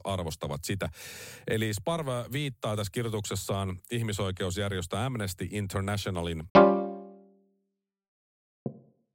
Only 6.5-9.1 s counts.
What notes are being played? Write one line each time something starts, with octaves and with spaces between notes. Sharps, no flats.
G3 C#4 F4 G4